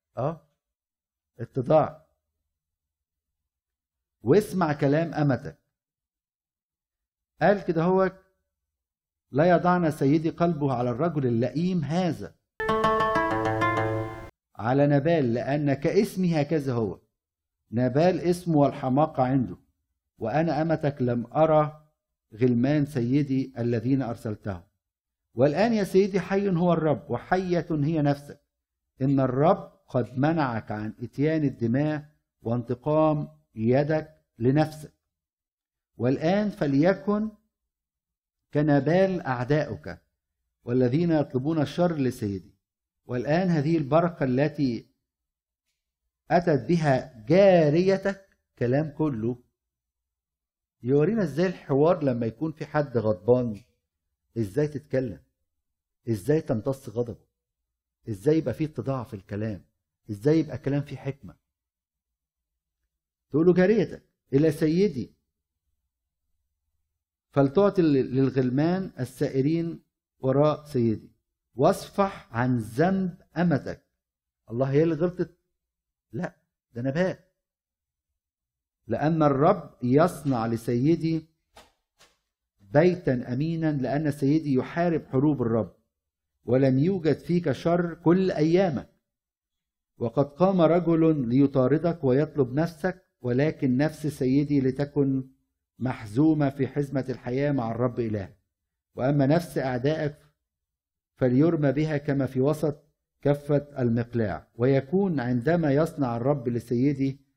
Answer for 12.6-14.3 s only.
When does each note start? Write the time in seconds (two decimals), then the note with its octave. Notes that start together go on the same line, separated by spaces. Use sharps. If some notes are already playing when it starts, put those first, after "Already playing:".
Already playing: A4
12.69 A3
12.84 A3
13.00 A3
13.15 E4
13.31 A2
13.45 A2
13.61 F4
13.77 A2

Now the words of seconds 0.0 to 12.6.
آه. اتضاع. واسمع كلام أمتك. قال كده هو لا يضعنا سيدي قلبه على الرجل اللئيم هذا